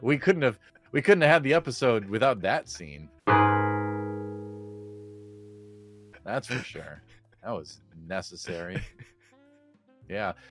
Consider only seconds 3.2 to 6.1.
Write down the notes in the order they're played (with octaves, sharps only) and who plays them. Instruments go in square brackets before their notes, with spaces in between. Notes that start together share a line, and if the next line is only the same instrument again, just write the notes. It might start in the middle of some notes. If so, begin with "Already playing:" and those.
[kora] G#2 G#4 A#4 B4